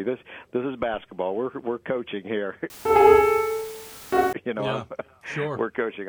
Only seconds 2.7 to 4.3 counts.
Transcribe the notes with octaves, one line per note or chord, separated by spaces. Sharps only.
A4
G#4
A4
F#4